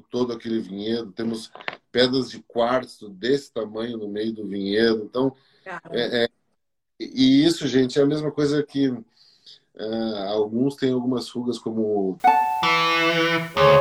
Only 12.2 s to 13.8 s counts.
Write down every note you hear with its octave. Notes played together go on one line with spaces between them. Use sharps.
F#5 A5
E3
D2 G#4 C5 C#5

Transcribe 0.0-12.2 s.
todo aquele vinhedo. Temos pedras de quartzo desse tamanho no meio do vinhedo. Então, é, é, e isso, gente, é a mesma coisa que Uh, alguns têm algumas fugas, como